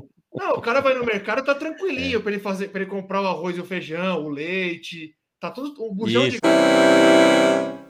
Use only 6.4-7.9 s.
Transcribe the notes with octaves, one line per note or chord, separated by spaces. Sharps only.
C3 E3 G3 C#4 E4